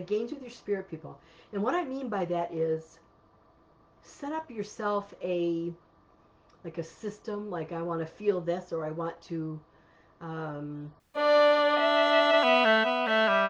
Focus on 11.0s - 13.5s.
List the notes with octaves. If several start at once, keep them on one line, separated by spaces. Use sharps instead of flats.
D4 D5
E5
D4
B3
A3
B3
A3 E5
G3